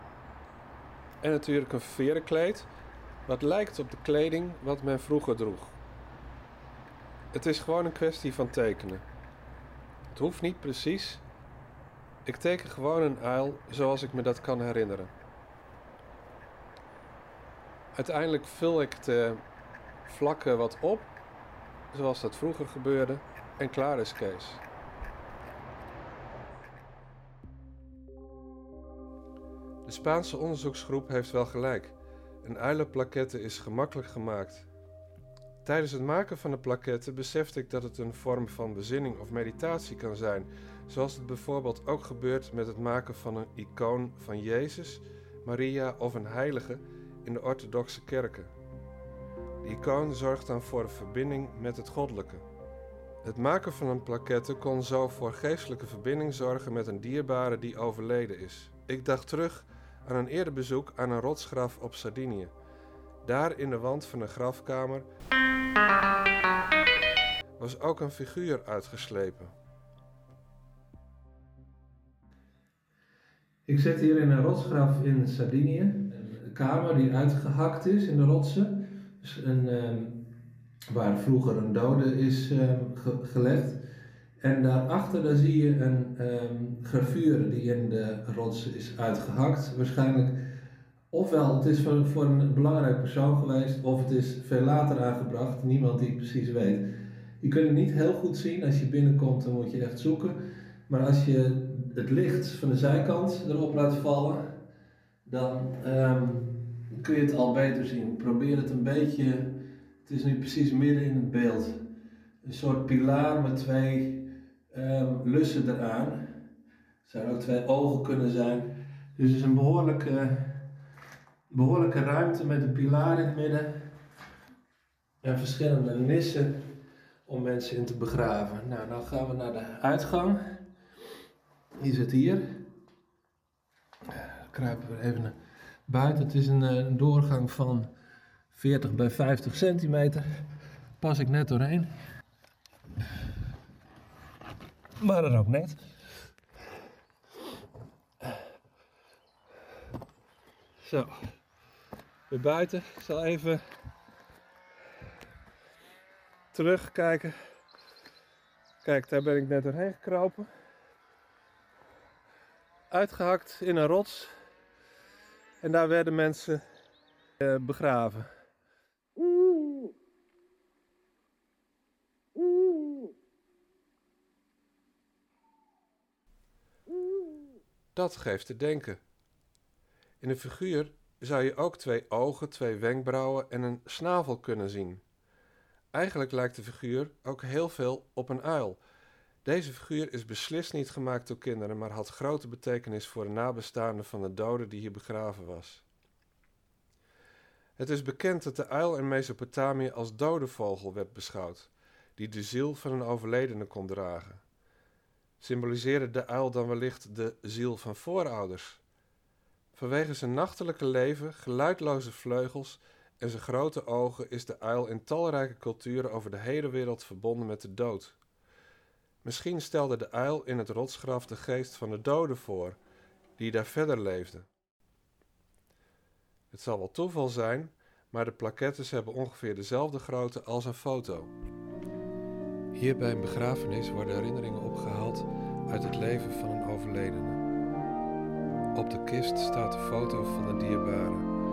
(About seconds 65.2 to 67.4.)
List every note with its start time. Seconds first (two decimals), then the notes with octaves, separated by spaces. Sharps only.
65.32 C4
65.76 G#3
65.89 G3
66.03 G3
66.26 G4
66.44 F#3
66.72 D#4
66.87 B4
67.02 D#5
67.17 F#5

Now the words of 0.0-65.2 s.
En natuurlijk een verenkleed wat lijkt op de kleding wat men vroeger droeg. Het is gewoon een kwestie van tekenen. Het hoeft niet precies. Ik teken gewoon een uil zoals ik me dat kan herinneren. Uiteindelijk vul ik de vlakken wat op, zoals dat vroeger gebeurde, en klaar is Kees. De Spaanse onderzoeksgroep heeft wel gelijk. Een uilenplaquette is gemakkelijk gemaakt. Tijdens het maken van de plaquetten besefte ik dat het een vorm van bezinning of meditatie kan zijn, zoals het bijvoorbeeld ook gebeurt met het maken van een icoon van Jezus, Maria of een heilige in de orthodoxe kerken. De icoon zorgt dan voor een verbinding met het goddelijke. Het maken van een plaquette kon zo voor geestelijke verbinding zorgen met een dierbare die overleden is. Ik dacht terug aan een eerder bezoek aan een rotsgraf op Sardinië. Daar in de wand van een grafkamer